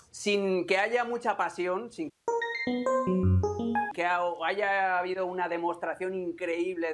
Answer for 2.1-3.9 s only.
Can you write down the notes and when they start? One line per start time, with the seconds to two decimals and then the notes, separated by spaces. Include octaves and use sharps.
2.28 A#4
2.42 A#6
2.55 C7
2.67 B3
2.86 C5
3.07 F#3
3.23 F#2
3.43 G#4
3.59 A#3
3.75 G#5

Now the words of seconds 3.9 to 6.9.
que haya habido una demostración increíble